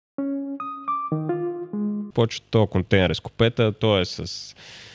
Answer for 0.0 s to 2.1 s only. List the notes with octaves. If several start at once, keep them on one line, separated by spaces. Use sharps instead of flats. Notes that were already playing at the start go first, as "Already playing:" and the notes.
C#4
D#6
D6
D#3
F4
G#3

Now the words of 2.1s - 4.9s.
Почват този контейнер е с купета, то е с